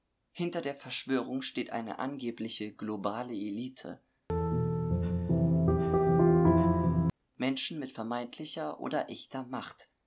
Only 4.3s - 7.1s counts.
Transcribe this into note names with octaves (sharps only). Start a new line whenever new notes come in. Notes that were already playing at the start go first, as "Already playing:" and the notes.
Already playing: E2 A4
B2
F2
C3 E3
E2 G4
G4
C3 E3
F4
F2 E4
C3 E3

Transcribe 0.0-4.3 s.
Hinter der Verschwörung steht eine angebliche globale Elite,